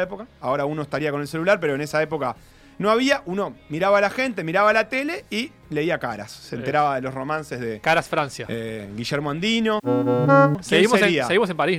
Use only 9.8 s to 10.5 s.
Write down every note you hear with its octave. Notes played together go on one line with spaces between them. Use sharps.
B2 C#4
B2
D3
C#4